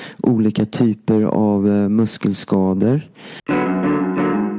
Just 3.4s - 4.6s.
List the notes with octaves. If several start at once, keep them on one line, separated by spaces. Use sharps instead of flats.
D3 F#3 B3
F#2
D3 F#3 A#3
F#2
D3 F#3 A#3
G#2